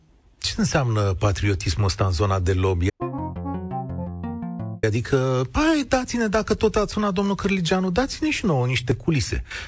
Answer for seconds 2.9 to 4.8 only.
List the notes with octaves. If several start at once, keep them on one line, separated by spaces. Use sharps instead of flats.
C3 F4
C#4
F2 D#4
F2
C#4
F#3
C3 C4
F2
F3
F2
D#3 A#3
F3
A2